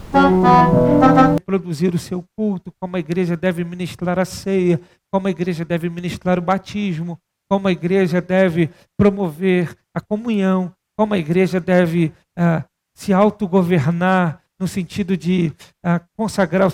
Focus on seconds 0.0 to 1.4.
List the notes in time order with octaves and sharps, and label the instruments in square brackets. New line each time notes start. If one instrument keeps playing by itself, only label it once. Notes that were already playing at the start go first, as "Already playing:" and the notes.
[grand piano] F#3 [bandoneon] C#4
[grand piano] F#3
[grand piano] E3 [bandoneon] B3
[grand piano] E4
B2
D4
[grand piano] E3 [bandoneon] C4
[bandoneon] C4 [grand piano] E4